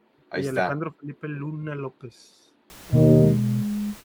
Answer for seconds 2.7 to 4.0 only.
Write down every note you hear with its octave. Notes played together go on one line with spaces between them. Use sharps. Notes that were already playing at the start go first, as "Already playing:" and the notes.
D#2 B2 D#3
G#3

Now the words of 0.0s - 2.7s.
Ahí y está. Alejandro Felipe Luna López.